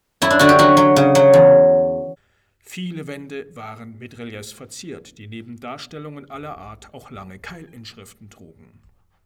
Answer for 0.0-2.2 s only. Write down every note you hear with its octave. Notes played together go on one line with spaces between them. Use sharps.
F#2 E4
D4
D3 F#4
G4
F#3 F#4
F#3
C#3
F#3
E2